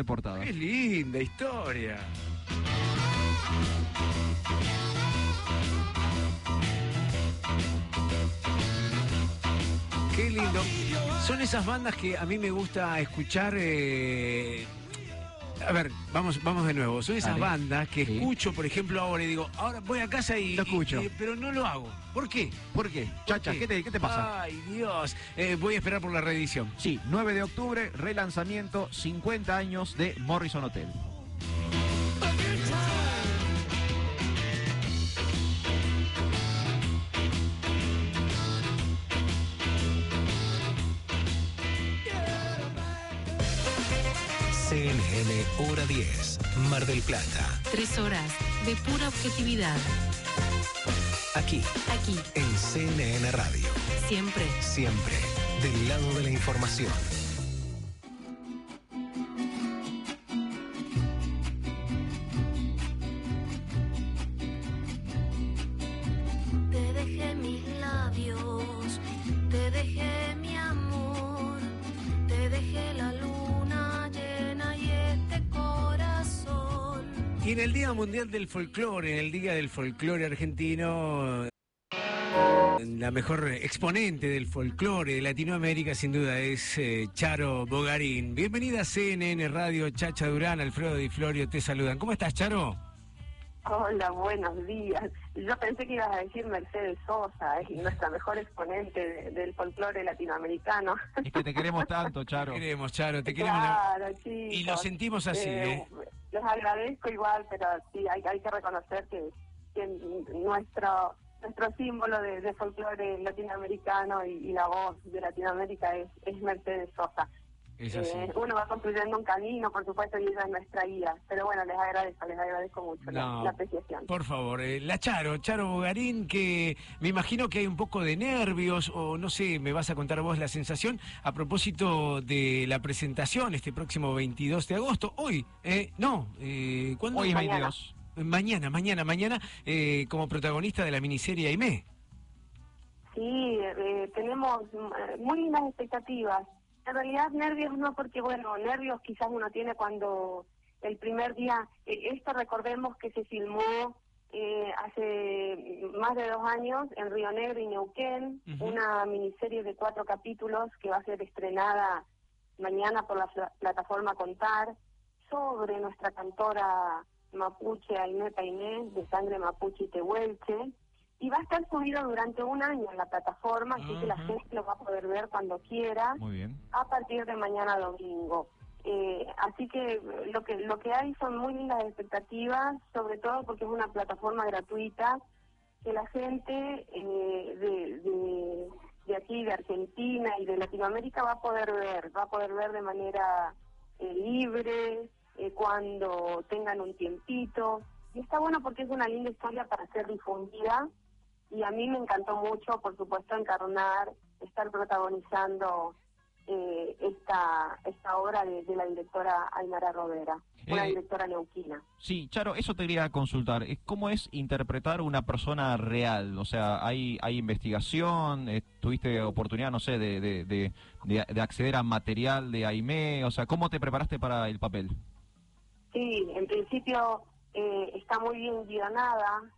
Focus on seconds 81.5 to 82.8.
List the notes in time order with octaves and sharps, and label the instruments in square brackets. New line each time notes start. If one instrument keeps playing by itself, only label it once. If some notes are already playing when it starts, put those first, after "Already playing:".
[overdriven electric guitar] F#3 G#3
[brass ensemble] E2 D#3 [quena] C#5 [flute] A#5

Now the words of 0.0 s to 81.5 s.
de portada. Qué linda historia. Qué lindo. Son esas bandas que a mí me gusta escuchar. eh, A ver, vamos, vamos de nuevo. Son esas Dale. bandas que escucho, por ejemplo, ahora y digo, ahora voy a casa y. Lo escucho. y- pero no lo hago. ¿Por qué? ¿Por qué? Chacha, ¿qué te, qué te pasa? Ay, Dios. Eh, voy a esperar por la reedición. Sí, 9 de octubre, relanzamiento, 50 años de Morrison Hotel. Hora 10, Mar del Plata. Tres horas de pura objetividad. Aquí, Aquí, en CNN Radio. siempre. Siempre del lado de la información. Te dejé mis labios, te dejé Y en el Día Mundial del Folclore, en el Día del Folclore Argentino,